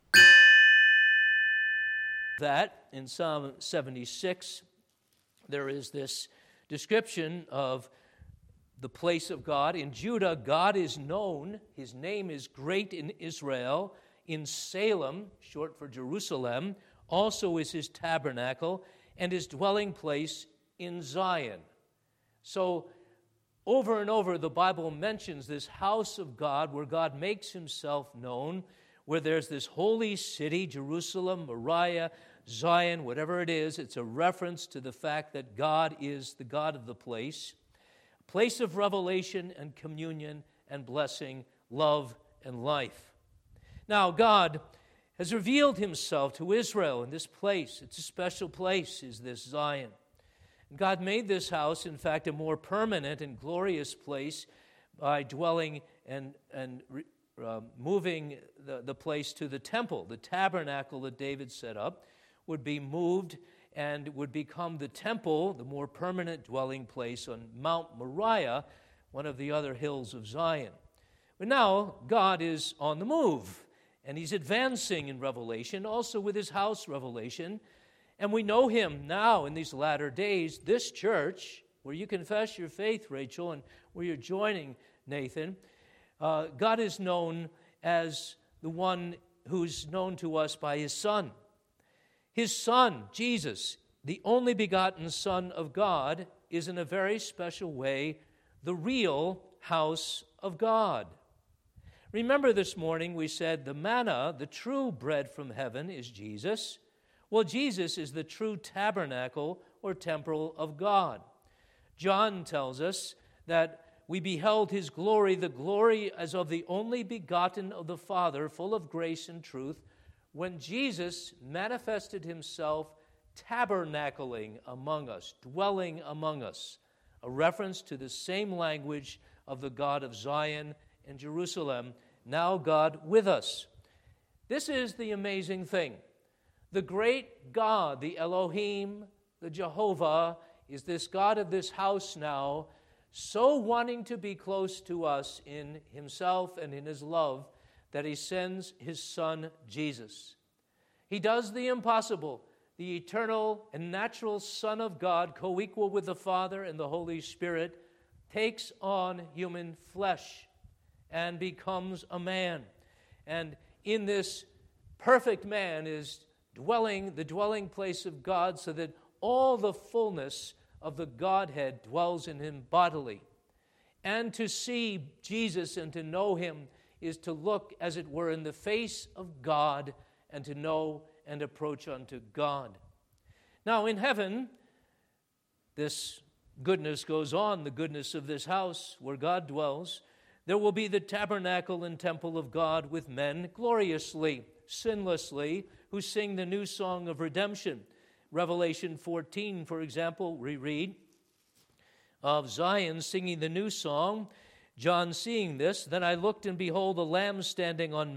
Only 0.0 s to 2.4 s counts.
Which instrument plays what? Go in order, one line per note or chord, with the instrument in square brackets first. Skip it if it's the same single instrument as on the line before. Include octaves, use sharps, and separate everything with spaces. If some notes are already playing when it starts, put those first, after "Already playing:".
[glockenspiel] G6 A6 D#7 F#7